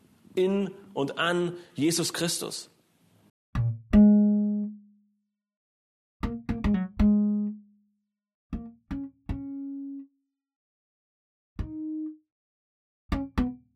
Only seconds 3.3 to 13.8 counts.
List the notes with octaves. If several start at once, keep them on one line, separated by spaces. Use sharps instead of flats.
A#2
G#3
A#3
A#3
G#3
F#3
G#3
A#3
C#4
C#4
D#4
C#4
B3